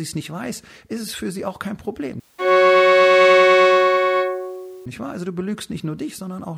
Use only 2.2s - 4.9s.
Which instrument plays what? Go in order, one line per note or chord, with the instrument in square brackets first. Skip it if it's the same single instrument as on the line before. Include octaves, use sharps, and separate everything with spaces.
[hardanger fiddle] F#4 C#5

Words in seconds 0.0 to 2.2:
es nicht weiß, ist es für sie auch kein Problem,